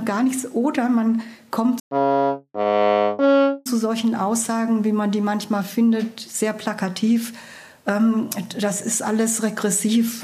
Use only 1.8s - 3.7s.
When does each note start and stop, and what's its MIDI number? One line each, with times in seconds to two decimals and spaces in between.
1.92 2.30 49
2.55 3.10 44
3.19 3.50 61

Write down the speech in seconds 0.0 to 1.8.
gar nichts. Oder man kommt